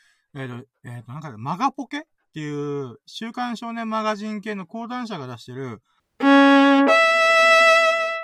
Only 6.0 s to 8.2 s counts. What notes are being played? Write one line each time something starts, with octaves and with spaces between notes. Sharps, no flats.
C#4
E5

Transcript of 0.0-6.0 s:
えっ、ー、と、えっ、ー、と、なんか、マガポケっていう、週刊少年マガジン系の講談社が出してる、